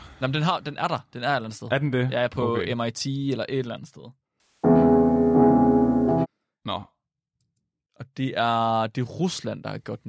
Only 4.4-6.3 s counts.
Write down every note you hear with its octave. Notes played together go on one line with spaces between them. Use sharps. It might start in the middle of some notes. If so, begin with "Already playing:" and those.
E2 C#3 E3 G#3 C4
E2 C#3 E3 G#3 C4
C3 E3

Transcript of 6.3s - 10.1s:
Nå, Og det er, det er Rusland, der har gjort den.